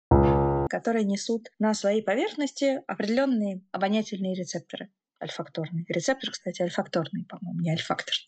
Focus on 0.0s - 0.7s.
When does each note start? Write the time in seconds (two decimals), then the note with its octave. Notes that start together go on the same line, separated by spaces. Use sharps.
0.11 C#2